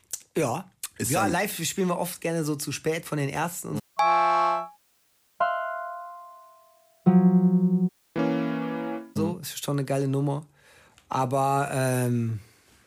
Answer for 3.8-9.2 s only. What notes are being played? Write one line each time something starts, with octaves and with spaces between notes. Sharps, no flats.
F3 E5 G#5 C#6
E5 F5 C6 F6 F#6
F3 F#3
E3 A#3 C#4